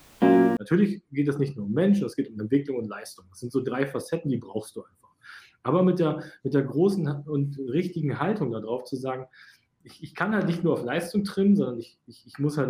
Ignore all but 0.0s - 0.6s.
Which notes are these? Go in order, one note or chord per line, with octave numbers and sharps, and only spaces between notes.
F#2 A#2 A#3